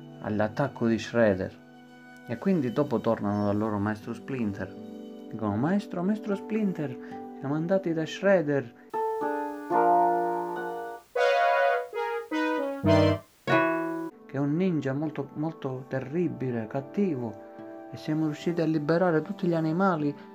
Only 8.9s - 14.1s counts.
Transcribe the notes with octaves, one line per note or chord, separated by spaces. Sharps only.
A4
D4 G#4
F3 D4 A#4
F#5
B4 C#5 D#5 F5 F#5
G#4 A#4
D#4 B4
C#4
G2 D#3 D#4 D5 E5 C6
E3 F#4 C#5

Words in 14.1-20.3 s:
che è un ninja molto, molto terribile, cattivo e siamo riusciti a liberare tutti gli animali